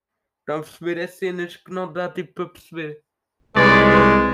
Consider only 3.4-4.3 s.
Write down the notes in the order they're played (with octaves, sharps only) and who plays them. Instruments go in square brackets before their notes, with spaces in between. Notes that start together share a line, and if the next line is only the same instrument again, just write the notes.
[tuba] C2 [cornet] G#3 [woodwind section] D#4 F4 B4 [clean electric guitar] C#5 D5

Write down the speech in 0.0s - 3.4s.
Estão a perceber as cenas que não dá tipo para perceber